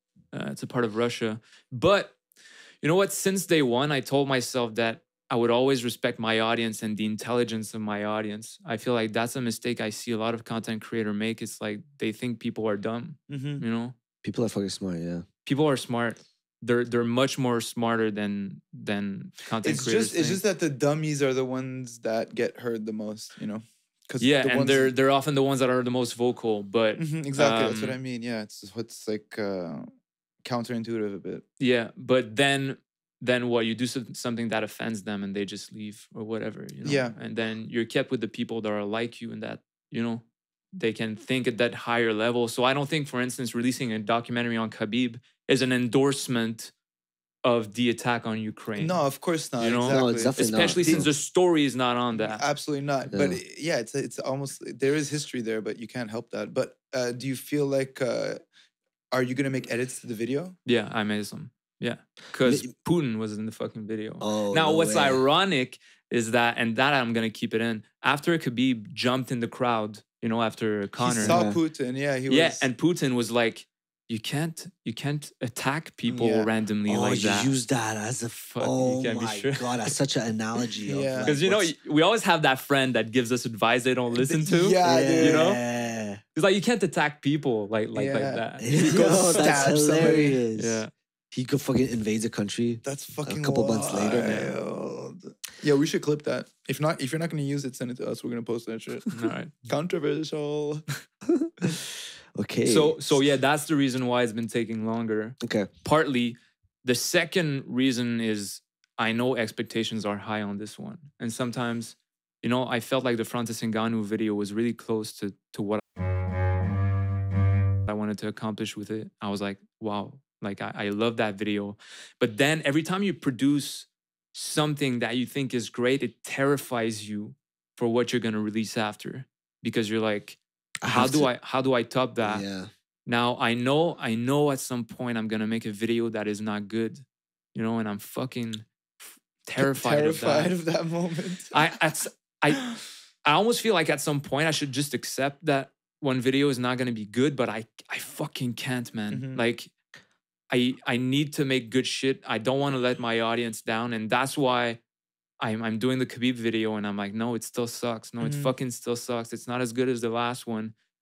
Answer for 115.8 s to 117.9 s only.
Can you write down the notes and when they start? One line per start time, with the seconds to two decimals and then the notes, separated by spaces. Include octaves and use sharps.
115.97 F#2
116.30 F#2
116.64 G2
117.32 G2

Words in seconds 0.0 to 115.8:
uh, it's a part of Russia but you know what since day one I told myself that I would always respect my audience and the intelligence of my audience. I feel like that's a mistake I see a lot of content creator make. It's like they think people are dumb, Mhm. you know? People are fucking smart. Yeah. people are smart. They're they're much more smarter than than content It's creators. just it's just that the dummies are the ones that get heard the most, you know. Because yeah, and they're they're often the ones that are the most vocal. But Mhm, exactly that's what um, I mean. Yeah, it's what's like uh, counterintuitive a bit. yeah, but then then what you do something that offends them and they just leave or whatever you know Yeah. and then you're kept with the people that are like you and that you know they can think at that higher level so i don't think for instance releasing a documentary on khabib is an endorsement of the attack on ukraine No, of course not. You know? exactly. No, it's definitely not. especially since the story is not on that Absolutely not. But Yeah. it- yeah, it's it's almost there is history there, but you can't help that. But uh, do you feel like uh, are you gonna make edits to the video? yeah i made some yeah because putin was in the fucking video Oh, now, no what's way. ironic is that, and that I'm gonna keep it in. After Khabib jumped in the crowd, you know, after Conor, He saw Yeah. Putin. Yeah, he yeah, was. and Putin was like, "You can't, you can't attack people Yeah. randomly Oh, like you that." use that as a Fuck, oh my sure. god, that's such an analogy. of, Yeah. like, Because you know, we always have that friend that gives us advice they don't listen to. Yeah, dude. you know? Yeah. It's like you can't attack people like like like Yeah. that. go Yo, that's stab somebody. hilarious. Yeah. He could fucking invade the country. That's fucking a couple months later. wild. Yeah, we should clip that. If not, if you're not gonna use it, send it to us. We're gonna post that shit. All right. Controversial. Okay. So so yeah, that's the reason why it's been taking longer. okay. partly the second reason is i know expectations are high on this one and sometimes you know i felt like the francis Ngannou video was really close to to what